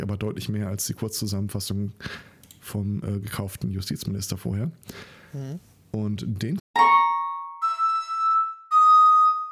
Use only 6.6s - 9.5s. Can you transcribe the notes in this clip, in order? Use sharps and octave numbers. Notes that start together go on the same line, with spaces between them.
A#5 C#6
E6
D#6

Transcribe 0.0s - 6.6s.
aber deutlich mehr als die Kurzzusammenfassung vom äh, gekauften Justizminister vorher. Mhm. Und den